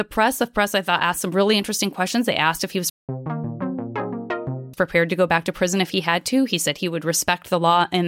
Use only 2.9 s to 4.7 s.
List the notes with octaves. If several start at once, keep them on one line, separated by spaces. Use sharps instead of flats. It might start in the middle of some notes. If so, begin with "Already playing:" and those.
C3
D#3 A#3
A#2
F#3 C4
A#2
F#3 C4 D#4 G#4
A#3
F4 A#4 D#5
C3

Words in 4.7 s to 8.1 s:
prepared to go back to prison if he had to. He said he would respect the law in